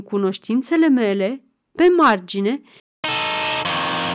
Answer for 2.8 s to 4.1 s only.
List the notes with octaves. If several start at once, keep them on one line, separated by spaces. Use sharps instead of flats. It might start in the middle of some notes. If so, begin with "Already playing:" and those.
D#4 A4
F2 D#3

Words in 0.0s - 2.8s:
cunoștințele mele, pe margine,